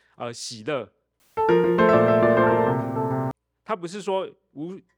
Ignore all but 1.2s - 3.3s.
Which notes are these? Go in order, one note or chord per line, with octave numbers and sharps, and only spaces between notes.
A4
F3 A#4
F3
A3 C5
E5
A#2 D5
A3 E5
A#2 D5
A#2 C5
A4
A#4
A#2
A4
C3
C3
C3 A4
C3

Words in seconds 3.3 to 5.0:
他不是说无